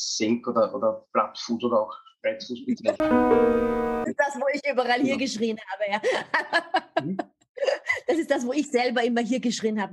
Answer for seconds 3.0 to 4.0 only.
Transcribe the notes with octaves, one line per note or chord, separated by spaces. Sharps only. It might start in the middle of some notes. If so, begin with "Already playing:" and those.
Already playing: D#4
B3
A#3